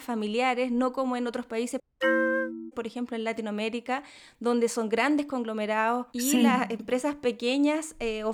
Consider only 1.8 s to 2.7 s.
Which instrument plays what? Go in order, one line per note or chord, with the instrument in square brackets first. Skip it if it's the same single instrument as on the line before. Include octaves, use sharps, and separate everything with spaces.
[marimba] A#3 E4 A#6 [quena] C5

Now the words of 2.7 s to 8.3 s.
por ejemplo en Latinoamérica, donde son grandes conglomerados y las empresas pequeñas eh, o